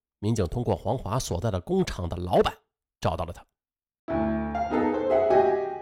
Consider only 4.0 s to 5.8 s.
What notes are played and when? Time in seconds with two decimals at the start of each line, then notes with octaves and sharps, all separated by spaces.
4.08 D2 E4
4.55 F5
4.70 B3 D#4 G#4 A4
4.94 C5
5.10 G#4 E5 F#5
5.30 F#4 G4 D#5 G#5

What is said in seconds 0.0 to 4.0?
民警通过黄华所在的工厂的老板找到了他，